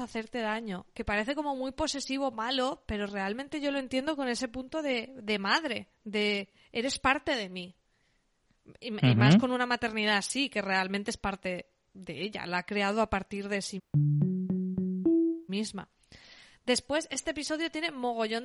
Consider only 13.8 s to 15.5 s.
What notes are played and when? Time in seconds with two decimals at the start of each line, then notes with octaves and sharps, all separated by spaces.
13.94 D3
14.22 F#3
14.50 F#3
14.78 F#3
15.06 E4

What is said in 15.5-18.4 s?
misma. Después, este episodio tiene mogollón